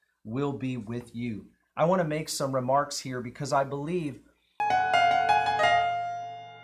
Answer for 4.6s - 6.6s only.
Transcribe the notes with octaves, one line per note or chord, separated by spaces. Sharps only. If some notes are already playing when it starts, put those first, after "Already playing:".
Already playing: G#5
F#5
F5
F#5
G#5
G#5
D#5
F5